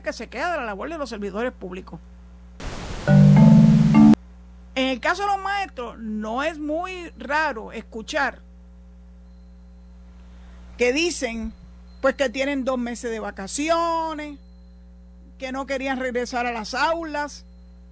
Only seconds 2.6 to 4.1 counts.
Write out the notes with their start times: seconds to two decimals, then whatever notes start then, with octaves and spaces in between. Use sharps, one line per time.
3.08 D3 G3
3.37 E3 A3
3.94 A3 D4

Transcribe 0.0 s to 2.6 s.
que se queda de la labor de los servidores públicos.